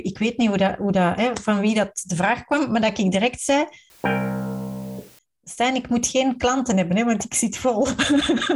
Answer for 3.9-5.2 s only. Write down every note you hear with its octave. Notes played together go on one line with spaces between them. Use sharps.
C2 A#4 G5 G#5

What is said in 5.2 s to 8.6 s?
Stijn, ik moet geen klanten hebben, hè, want ik zit vol.